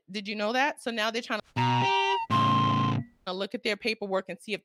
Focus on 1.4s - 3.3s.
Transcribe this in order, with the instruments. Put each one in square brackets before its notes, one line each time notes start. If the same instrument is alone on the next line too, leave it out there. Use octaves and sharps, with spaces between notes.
[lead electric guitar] B2 [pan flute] A#5
[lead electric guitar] G4
[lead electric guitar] A2 C#3 [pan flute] C6